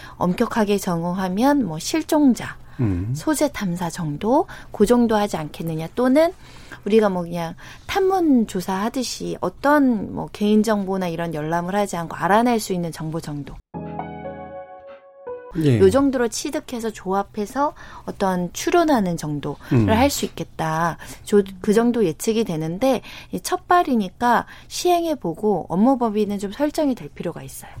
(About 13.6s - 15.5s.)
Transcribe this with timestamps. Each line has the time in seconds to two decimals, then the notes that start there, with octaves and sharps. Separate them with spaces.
13.74 E2 C#3 E3 G#3 D#4 G#5
13.99 F#5
14.24 C#5
15.27 B4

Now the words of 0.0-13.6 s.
엄격하게 적용하면 뭐 실종자, 음. 소재 탐사 정도 그 정도 하지 않겠느냐 또는 우리가 뭐 그냥 탐문 조사하듯이 어떤 뭐 개인 정보나 이런 열람을 하지 않고 알아낼 수 있는 정보 정도